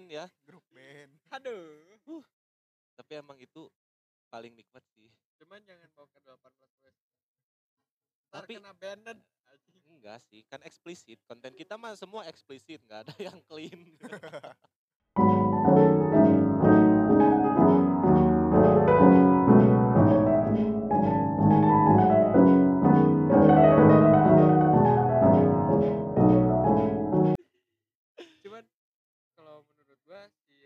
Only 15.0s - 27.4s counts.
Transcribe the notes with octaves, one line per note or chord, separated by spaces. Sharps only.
G#1 G#2 F#3 B3 B5
B5
B5
A5
F#2 D#3 F#3 A3 C#4 F#5
A4
G#4
G#1 F#2 E3 G#3 D#4 E5
A1 A2 F#3 A3 D#4
E2 C#3 G#3 D#4
G#5
F#5
G#4
F#2 E3 B3 E4 G#4
D#2 D#3 F#3
G#1 G#2 F#3 A3 G#4
G#4
A4
B4
F#2 C#3 F#3 C#4
C#2 B2 F#3 A3
A1 G#2 E3 B3 D#4 C#5
C#5
E5
A1 A2 G#3
G#1 F#2 C#3 G#5
A5
A1 G#2 D#3 G#3 A5
G#5
A5
B5
A5
A1 G#2 F#3 G#5
F#5
E5
D#5
F#2 C#3 F#3 C#4 E4 B4
F#2 D#3 G#3 B3
E1 E2 D#3 G#3 C#4
F#5
E5
D#5
C#5
A1 G#2 D#3 A3 B4
D#5
E5
F#5
E2 D#3 F#3 E5
D#5
F#5
F#5
E2 B2 G#3 B3 A5
G#5
F#5
E5
G#1 F#2 C#3 G#3 B3 E5
E2 C#3 E3 G#3 C#4
B1 B2 F#3 A3 D#5
C#5
E5
G#2 E3 A3 C#4 E4 G#5
D#3 F#3